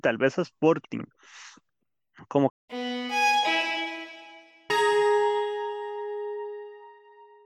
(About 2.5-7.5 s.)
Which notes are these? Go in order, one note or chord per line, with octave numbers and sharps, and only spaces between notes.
B3
G#5
E4
G#4 A#5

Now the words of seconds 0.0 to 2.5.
tal vez a Sporting como